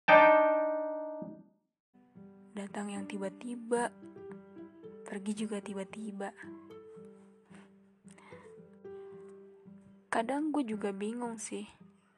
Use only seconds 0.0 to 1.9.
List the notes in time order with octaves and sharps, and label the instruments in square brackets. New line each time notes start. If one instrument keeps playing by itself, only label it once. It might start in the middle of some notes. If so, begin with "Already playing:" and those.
[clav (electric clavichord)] D4 D#4 G5 A5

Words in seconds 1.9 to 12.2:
Datang yang tiba-tiba, pergi juga tiba-tiba. Kadang gue juga bingung sih.